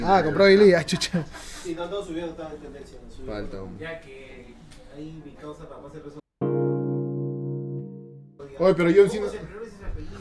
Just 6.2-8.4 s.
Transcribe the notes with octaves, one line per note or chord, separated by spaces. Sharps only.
C#3 G3 D#4 F4 A#4